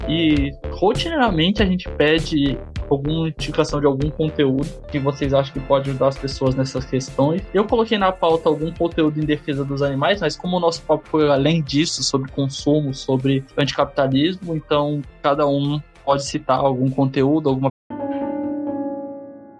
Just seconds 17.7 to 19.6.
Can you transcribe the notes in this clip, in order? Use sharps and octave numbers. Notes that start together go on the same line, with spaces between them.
D4
C#4
D4
D4
C#4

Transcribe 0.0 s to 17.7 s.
E rotineiramente a gente pede alguma indicação de algum conteúdo que vocês acham que pode ajudar as pessoas nessas questões. Eu coloquei na pauta algum conteúdo em defesa dos animais, mas como o nosso papo foi além disso, sobre consumo, sobre anticapitalismo, então cada um pode citar algum conteúdo, alguma